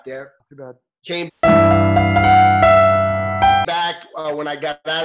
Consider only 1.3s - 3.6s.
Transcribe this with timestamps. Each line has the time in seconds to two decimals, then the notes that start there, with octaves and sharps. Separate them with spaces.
1.43 G2 E3 E5
1.71 F5
1.96 F5
2.16 F5
2.24 F#5
2.62 E5
3.42 G5